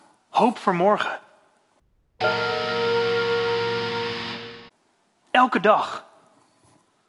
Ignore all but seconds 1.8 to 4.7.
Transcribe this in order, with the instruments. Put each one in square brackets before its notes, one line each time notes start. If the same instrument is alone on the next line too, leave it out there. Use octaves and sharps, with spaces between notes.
[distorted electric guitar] A#2 F#3 [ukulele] A4 D#5 [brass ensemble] A#4 [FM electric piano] F#5 F6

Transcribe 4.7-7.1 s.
Elke dag.